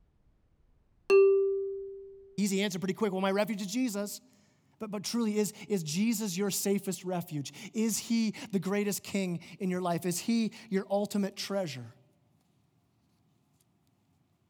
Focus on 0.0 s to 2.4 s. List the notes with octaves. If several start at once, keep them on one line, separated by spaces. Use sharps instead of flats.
G4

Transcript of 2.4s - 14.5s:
easy answer pretty quick well, my refuge is Jesus. But, but truly, is, is Jesus your safest refuge? Is he the greatest king in your life? Is he your ultimate treasure?